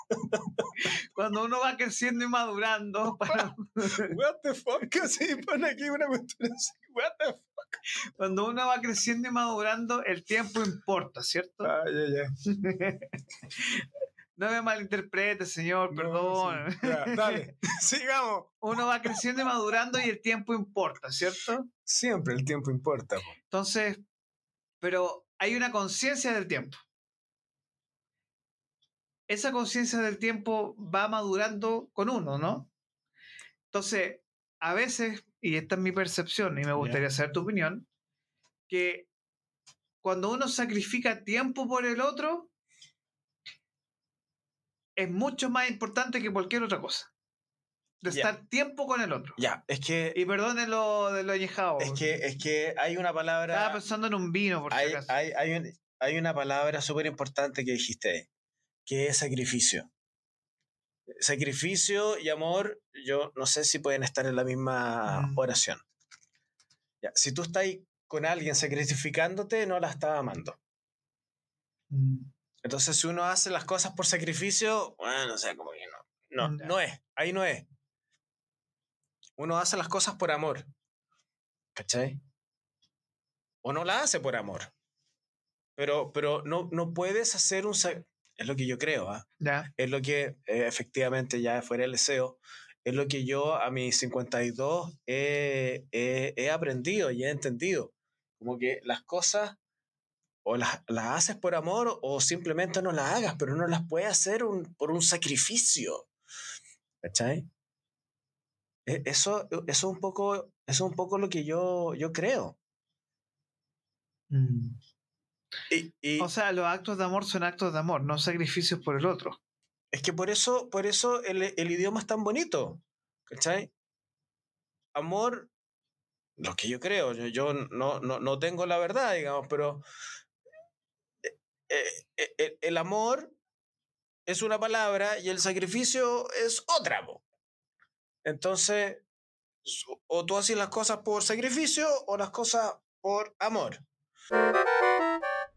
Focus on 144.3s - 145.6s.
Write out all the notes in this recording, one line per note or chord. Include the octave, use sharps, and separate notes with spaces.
A3 F#4 A#4 C5 D5
F#4 G4 C5 D5 E5 D#6
A#4 B4 F#5 G5 A5
F#4 B4 D5 F#5 C6
E4 E5 A#5
C#5 D5 G5